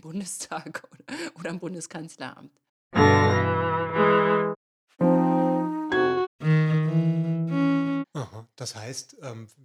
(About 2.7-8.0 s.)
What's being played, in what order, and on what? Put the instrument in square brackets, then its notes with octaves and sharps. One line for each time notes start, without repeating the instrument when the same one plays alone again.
[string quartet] G2 B2 D3 F5 A#6
E3
E3 G#3
[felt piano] F3 [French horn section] C4 [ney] D#4
[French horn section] F2 C3 [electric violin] F#4 [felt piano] G#6
[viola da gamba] D#3
E3
C#4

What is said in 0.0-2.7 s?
Bundestag oder, oder im Bundeskanzleramt.